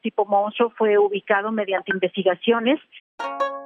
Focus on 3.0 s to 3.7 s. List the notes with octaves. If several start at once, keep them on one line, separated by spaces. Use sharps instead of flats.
C#3 A#3 C#4 A#4
C#5